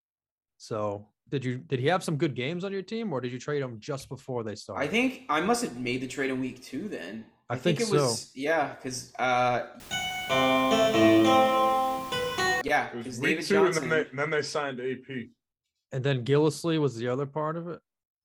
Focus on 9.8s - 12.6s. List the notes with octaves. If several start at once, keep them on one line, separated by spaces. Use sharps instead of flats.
F#5
C3
A3
A2
C4
B4
F#4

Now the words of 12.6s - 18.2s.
yeah, because week David two, Johnson. and then they, and then they signed AP. and then Gillislee was the other part of it.